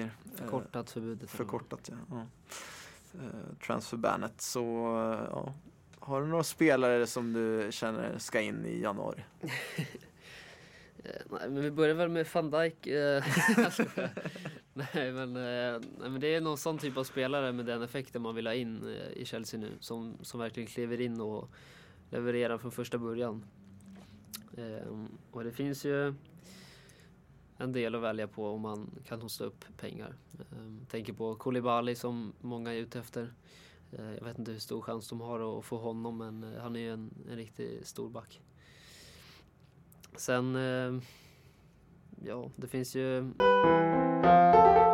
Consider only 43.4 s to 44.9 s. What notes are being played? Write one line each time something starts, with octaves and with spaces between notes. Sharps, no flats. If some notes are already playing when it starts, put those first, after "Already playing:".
Already playing: G3 B4
E3
C4
F3
F3 A4
G4
A4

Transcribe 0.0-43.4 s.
eh, förkortat förbudet. Förkortat ja. ja. Eh, Transferbannet. Så eh, ja. Har du några spelare som du känner ska in i januari? Eh, nej, men vi börjar väl med van Dijk. Eh, nej, men, eh, nej men det är någon sån typ av spelare med den effekten man vill ha in i Chelsea nu. Som, som verkligen kliver in och levererar från första början. Ehm, och det finns ju en del att välja på om man kan hosta upp pengar. Um, tänker på Koulibaly som många är ute efter. Eh, jag vet inte hur stor chans de har att få honom men eh, han är ju en, en riktigt stor back. Sen, eh, ja det finns ju